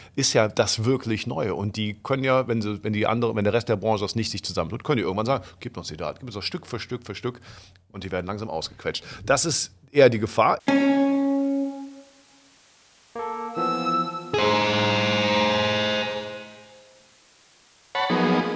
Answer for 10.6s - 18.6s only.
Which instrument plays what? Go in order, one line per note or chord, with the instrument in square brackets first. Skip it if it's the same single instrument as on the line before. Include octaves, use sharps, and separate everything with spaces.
[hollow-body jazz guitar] C#4
[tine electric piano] A#3 A4
[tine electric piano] E3 F3 B3 [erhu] E6
[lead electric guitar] G#4 C5
[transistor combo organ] C#5 F#5 A5 B5
F3 F#3 A#3 B3 D#4 G#4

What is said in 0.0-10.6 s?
ist ja das wirklich Neue. Und die können ja, wenn, sie, wenn, die andere, wenn der Rest der Branche das nicht sich zusammentut, können die irgendwann sagen, gib uns die Daten, gib uns das Stück für Stück für Stück. und die werden langsam ausgequetscht. Das ist eher die Gefahr.